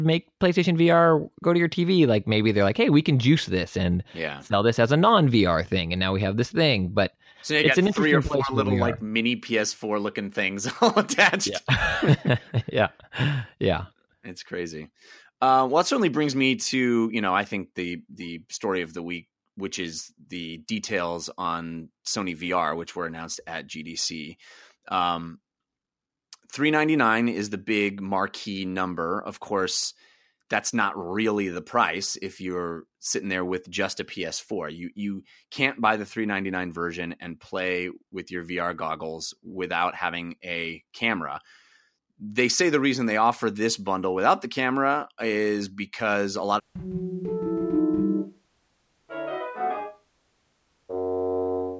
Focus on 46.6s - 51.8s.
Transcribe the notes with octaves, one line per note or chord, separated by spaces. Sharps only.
F#3
F3
A4
E4
F4
D#4
G3
D3 E4 A#4 C#5
E4 F#4 D#5
B4
F3 G#3 A3 C4 F#4
G2 A#3 G4 G#4 D#5
F#2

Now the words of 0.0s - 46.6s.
make PlayStation VR go to your TV. Like maybe they're like, hey, we can juice this and Yeah. sell this as a non VR thing, and now we have this thing. But So you It's got three or four little like mini PS4 looking things all attached. yeah, yeah, yeah. It's crazy. Uh, well, it certainly brings me to you know I think the the story of the week, which is the details on Sony VR, which were announced at GDC. Um, Three ninety nine is the big marquee number. Of course, that's not really the price if you're sitting there with just a PS4. You you can't buy the 399 version and play with your VR goggles without having a camera. They say the reason they offer this bundle without the camera is because a lot